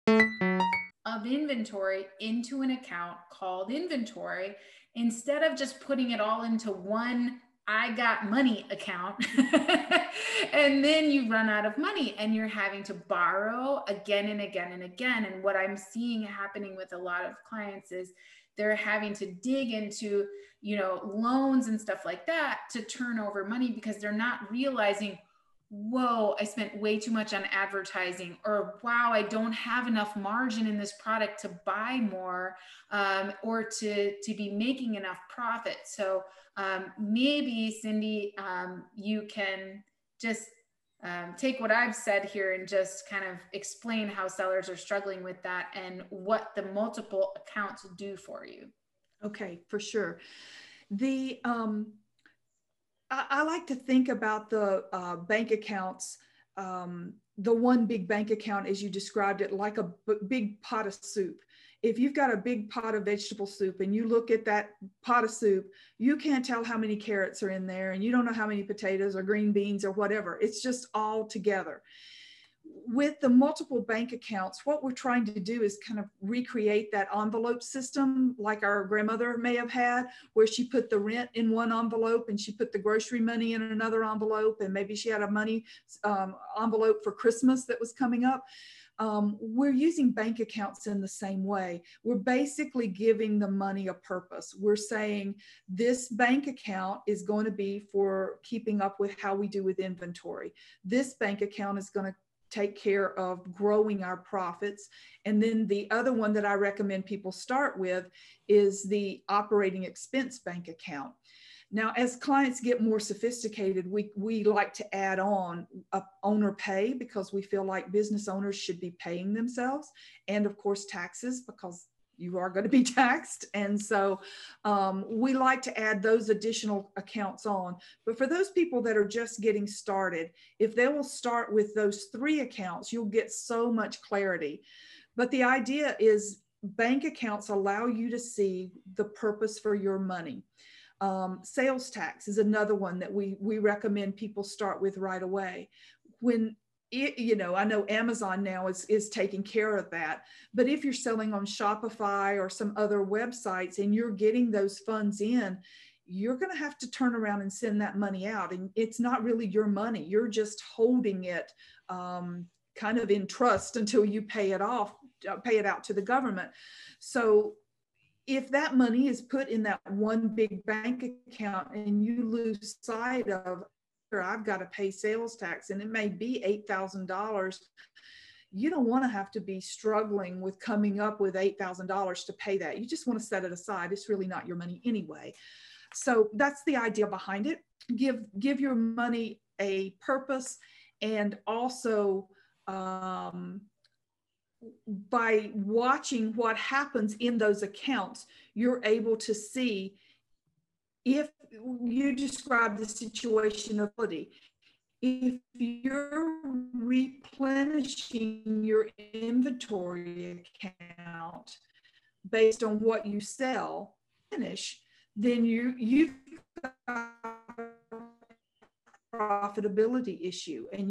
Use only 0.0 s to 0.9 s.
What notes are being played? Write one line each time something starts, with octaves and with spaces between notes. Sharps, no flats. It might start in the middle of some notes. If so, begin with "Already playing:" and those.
A3
B6
F#3
A#5
C#7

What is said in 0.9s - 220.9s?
of inventory into an account called inventory instead of just putting it all into one I got money account. and then you run out of money and you're having to borrow again and again and again. And what I'm seeing happening with a lot of clients is they're having to dig into, you know, loans and stuff like that to turn over money because they're not realizing whoa, I spent way too much on advertising, or wow, I don't have enough margin in this product to buy more um, or to, to be making enough profit. So um, maybe, Cindy, um, you can just um, take what I've said here and just kind of explain how sellers are struggling with that and what the multiple accounts do for you. Okay, for sure. The um, I, like to think about the uh, bank accounts, um, the one big bank account, as you described it, like a b- big pot of soup. If you've got a big pot of vegetable soup and you look at that pot of soup, you can't tell how many carrots are in there and you don't know how many potatoes or green beans or whatever. It's just all together with the multiple bank accounts, what we're trying to do is kind of recreate that envelope system like our grandmother may have had, where she put the rent in one envelope and she put the grocery money in another envelope, and maybe she had a money um, envelope for Christmas that was coming up. Um, we're using bank accounts in the same way. We're basically giving the money a purpose. We're saying this bank account is going to be for keeping up with how we do with inventory. This bank account is going to take care of growing our profits. And then the other one that I recommend people start with is the operating expense bank account. Now, as clients get more sophisticated, we, we like to add on a owner pay because we feel like business owners should be paying themselves, and of course, taxes because you are going to be taxed. And so um, we like to add those additional accounts on. But for those people that are just getting started, if they will start with those three accounts, you'll get so much clarity. But the idea is bank accounts allow you to see the purpose for your money. Um, sales tax is another one that we, we recommend people start with right away. When it, you know, I know Amazon now is, is taking care of that. But if you're selling on Shopify or some other websites and you're getting those funds in, you're going to have to turn around and send that money out. And it's not really your money. You're just holding it um, kind of in trust until you pay it off, uh, pay it out to the government. So if that money is put in that one big bank account and you lose sight of I've got to pay sales tax and it may be $8,000. You don't want to have to be struggling with coming up with $8,000 to pay that. You just want to set it aside. It's really not your money anyway. So that's the idea behind it. Give give your money a purpose and also um, by watching what happens in those accounts, you're able to see if you describe the situation of if you're replenishing your inventory account based on what you sell finish then you you've got profitability issue and